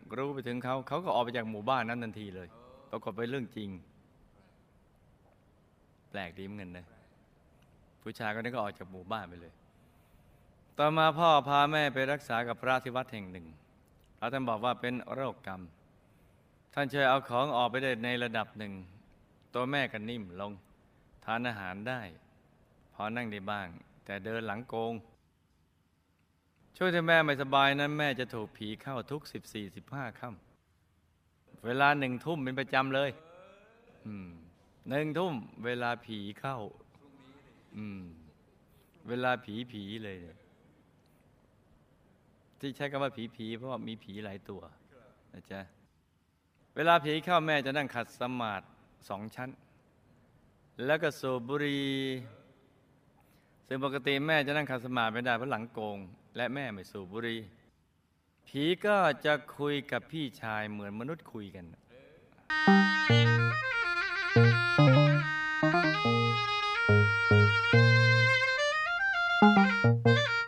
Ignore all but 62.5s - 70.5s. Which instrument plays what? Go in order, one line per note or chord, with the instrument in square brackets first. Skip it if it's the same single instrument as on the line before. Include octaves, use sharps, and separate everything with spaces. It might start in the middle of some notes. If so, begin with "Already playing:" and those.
Already playing: [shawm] D#4
[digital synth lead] G3
[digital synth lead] A#2 [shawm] D4
[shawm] D#4
F4
D#5
C5
A#4
F4
F4
G4
F4
G4
F4
G4
[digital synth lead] A#2 [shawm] F4
[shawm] G4
F4
[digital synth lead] D3 [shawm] G#4
[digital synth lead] C3 [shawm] A#4
[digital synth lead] D3 [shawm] G#4
[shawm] D#4
F4
D#4
[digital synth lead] D#3 [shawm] D#4
[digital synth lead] F3 [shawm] F4
[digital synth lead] D#3 [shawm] G4
[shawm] G#4
[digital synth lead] A#2
[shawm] G#4
G#4
A#4
[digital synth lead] G#2
G#2
[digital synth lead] A#2 [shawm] C5
[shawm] C5
D5
D#5
F5
G5
F5
F5
[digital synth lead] G#3 [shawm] F5
[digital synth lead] G3 [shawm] A#4
[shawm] C5
A#4
[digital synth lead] A#2
[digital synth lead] A#2 [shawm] C5
[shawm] D5
A#4